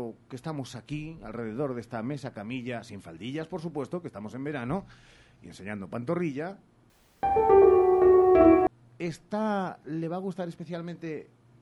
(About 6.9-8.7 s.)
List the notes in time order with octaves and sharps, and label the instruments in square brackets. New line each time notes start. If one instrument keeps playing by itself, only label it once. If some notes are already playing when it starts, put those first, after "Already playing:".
[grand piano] G5
A4
G4
F#4
F#4
E4
F#4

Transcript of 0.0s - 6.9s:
que estamos aquí, alrededor de esta mesa camilla, sin faldillas, por supuesto, que estamos en verano, y enseñando pantorrilla,